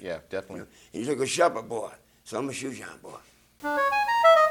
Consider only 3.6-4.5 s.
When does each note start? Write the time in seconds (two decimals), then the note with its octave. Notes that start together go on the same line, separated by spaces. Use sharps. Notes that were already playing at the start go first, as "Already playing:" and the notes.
3.63 D4
3.77 C#5
3.92 G#5
4.08 A#5
4.24 E5
4.36 D#5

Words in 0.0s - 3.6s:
Yeah, definitely. And he took a shepherd boy, so I'm a shoe shine boy.